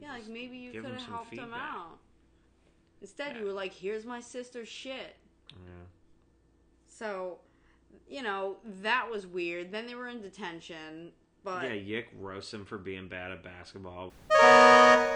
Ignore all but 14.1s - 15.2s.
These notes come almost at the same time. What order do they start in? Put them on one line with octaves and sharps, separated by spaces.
D#5 C#5 A#4 B3